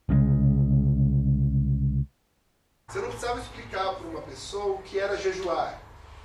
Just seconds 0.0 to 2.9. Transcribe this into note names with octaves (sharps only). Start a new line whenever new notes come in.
C2 C#3 F3 G#3